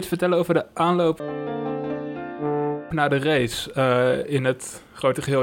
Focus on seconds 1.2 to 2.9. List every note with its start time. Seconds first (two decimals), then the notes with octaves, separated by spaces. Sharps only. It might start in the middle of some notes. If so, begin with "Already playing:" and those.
Already playing: D3 C5 D5
1.28 C4
1.47 A#3
1.65 C4
1.84 C4
1.90 D4
2.16 F4
2.40 D3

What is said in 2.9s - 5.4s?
naar de race uh, in het grote geheel?